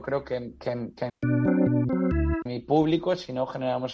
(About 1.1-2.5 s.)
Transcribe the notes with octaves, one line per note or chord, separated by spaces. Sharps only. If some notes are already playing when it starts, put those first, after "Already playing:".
B2 D4
F#3 C4
B2
F#3 C4
D2 E4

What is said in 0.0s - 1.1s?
creo que, que,